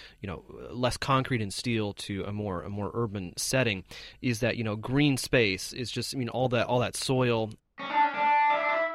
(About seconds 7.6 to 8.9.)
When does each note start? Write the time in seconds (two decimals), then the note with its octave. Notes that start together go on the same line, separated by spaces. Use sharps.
7.79 C#4
7.90 D4
8.01 C#4
8.14 D4
8.50 E4
8.60 D4
8.69 E4